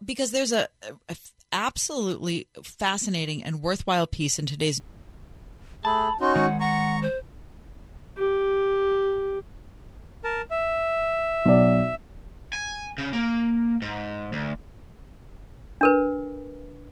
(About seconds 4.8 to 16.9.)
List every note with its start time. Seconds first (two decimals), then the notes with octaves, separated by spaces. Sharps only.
5.85 A3 G#4 A5 B5
6.21 C#4 D#4 F#4 C6
6.36 D#3 G#3 F#5
6.60 F#5 A#5 C#6
7.02 C5
8.18 G4
10.24 A#4 A5
10.51 E5
11.45 B1 D5
12.53 G#5
12.98 C#3
13.13 A#3
13.82 G#2
14.33 D2
15.81 D4 A#4 B4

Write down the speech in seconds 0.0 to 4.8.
because there's a, a absolutely fascinating and worthwhile piece in today's